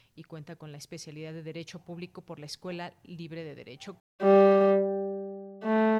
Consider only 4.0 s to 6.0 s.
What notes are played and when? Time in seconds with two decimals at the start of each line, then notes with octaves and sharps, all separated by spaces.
4.23 G3
5.64 A3